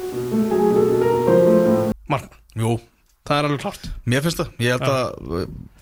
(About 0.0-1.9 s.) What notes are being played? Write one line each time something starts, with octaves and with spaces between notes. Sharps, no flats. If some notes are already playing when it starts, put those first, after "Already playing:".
Already playing: F#4
B2
A3
F#3 G#4
B2
A4
B2
A#4
B2
F3 C5
A3
A2